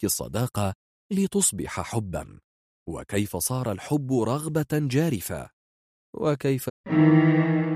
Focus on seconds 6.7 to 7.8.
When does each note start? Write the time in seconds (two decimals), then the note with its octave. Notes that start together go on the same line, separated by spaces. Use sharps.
6.88 D#3 E3